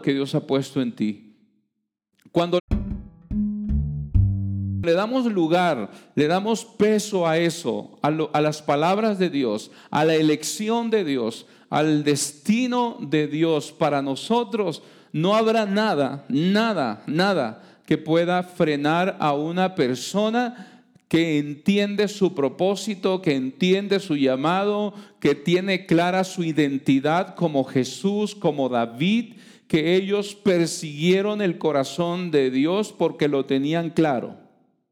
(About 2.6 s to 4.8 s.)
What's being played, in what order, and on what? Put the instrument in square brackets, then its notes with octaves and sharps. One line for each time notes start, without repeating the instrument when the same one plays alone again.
[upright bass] G3
E3
G#3
D2
G2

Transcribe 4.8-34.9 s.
le damos lugar, le damos peso a eso, a, a, las palabras de Dios, a la elección de Dios, al destino de Dios para nosotros, no habrá nada, nada, nada que pueda frenar a una persona que entiende su propósito, que entiende su llamado, que tiene clara su identidad como Jesús, como David, que ellos persiguieron el corazón de Dios porque lo tenían claro.